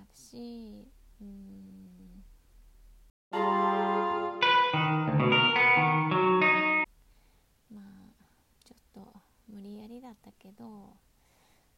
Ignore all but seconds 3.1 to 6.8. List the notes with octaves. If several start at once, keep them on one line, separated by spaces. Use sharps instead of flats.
G3 F4 G#4 A5 A#5 C6
B4
D#3
D2
B2
A#4
B3
D#3
F#3
D#4